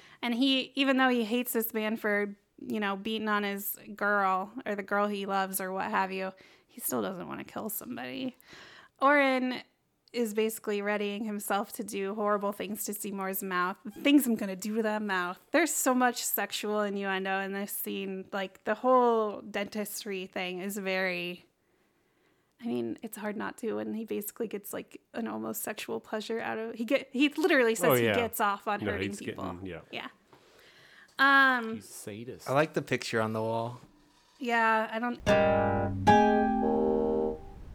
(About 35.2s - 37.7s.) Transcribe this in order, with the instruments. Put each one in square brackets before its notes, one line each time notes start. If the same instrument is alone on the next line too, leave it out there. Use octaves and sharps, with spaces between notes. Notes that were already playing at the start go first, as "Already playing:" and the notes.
[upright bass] G2 C#4 [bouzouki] A#2 G3 G#3
[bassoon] G#3 [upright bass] A3 C4 [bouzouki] G4 G5 G#5
[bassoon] D#2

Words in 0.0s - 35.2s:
And he, even though he hates this man for you know beating on his girl or the girl he loves or what have you, he still doesn't want to kill somebody. Oren is basically readying himself to do horrible things to Seymour's mouth. The things I'm gonna do to that mouth. There's so much sexual innuendo in this scene. Like the whole dentistry thing is very. I mean, it's hard not to And he basically gets like an almost sexual pleasure out of he get he literally says Oh, yeah. he gets off on No, hurting he's people. getting- yeah. Yeah. Um. He's sadist. I like the picture on the wall. Yeah. I don't